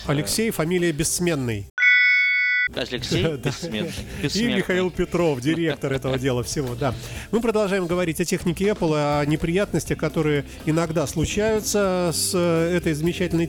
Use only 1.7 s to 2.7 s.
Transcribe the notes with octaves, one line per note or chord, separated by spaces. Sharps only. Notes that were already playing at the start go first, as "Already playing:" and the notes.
F#6 B6 C#7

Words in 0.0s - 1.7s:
э, Алексей, фамилия бессменный.